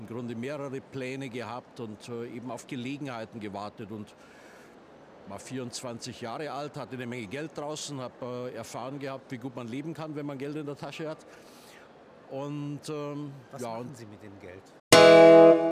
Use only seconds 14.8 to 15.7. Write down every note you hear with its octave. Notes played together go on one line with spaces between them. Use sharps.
E3 G#3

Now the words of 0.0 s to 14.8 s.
im Grunde mehrere Pläne gehabt und äh, eben auf Gelegenheiten gewartet und war 24 Jahre alt, hatte eine Menge Geld draußen, habe äh, erfahren gehabt, wie gut man leben kann, wenn man Geld in der Tasche hat. Und ähm, Was ja, machen Sie mit dem Geld?